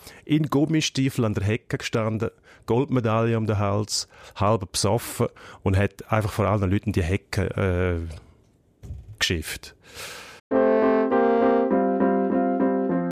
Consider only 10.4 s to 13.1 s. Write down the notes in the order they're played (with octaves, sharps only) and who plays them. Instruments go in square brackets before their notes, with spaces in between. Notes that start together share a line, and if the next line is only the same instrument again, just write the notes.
[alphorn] A3 [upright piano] C4 G4 C5
[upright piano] C4 G4 C5
[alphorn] A#3 [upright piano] C4 G4 C5
[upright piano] C4 G4 C5
G3 C4 F4
G3 C4 F4
G3 C4 F4
G3 C4 F4
F3 C4 F4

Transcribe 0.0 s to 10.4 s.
in Gummistiefeln an der Hecke gestanden, Goldmedaille um den Hals, halb besoffen und hat einfach vor allen Leuten die Hecke äh, geschifft.